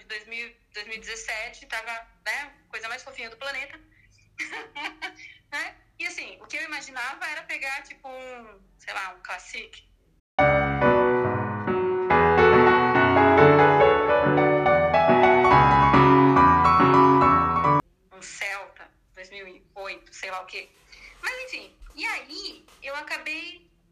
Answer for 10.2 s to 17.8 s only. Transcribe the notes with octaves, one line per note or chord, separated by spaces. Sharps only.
C#2 D5 F#5
B2 F#3 B4 D5
G#2
F#3
E2 G#4 B4
F#4 A4
B2 F#3
F#4
F#2 F#4
E4 G#4
D3 F#3 F#4 A4
G#4 B4
D2 A4 C#5
B4 D5
D3 F#3
D5 F#5
E2 D5 F#5
E5 G#5
B2 F#3
F#5 A5
C#6
C#2 G#5 B5
B5
C#6
C#3 F#3 B5 D6
E2 B5 D6
C#6 E6
C#3 F#3
B5 D6
E2 C#6 E6
C#6
D3 B5 D6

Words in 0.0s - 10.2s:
De 2000, 2017, tava, né? Coisa mais fofinha do planeta. né? E assim, o que eu imaginava era pegar, tipo, um, sei lá, um Classic,